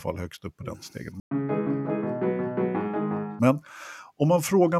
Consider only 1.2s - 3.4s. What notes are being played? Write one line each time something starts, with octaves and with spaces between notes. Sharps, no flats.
C#3
E3 G#3 D#4 G#4
C#3
E3 G#3 D#4 G#4
B2
F#3 B3
B2
F#3 B3
G#2
D#3 G#3
G#2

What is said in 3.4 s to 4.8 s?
Men om man frågar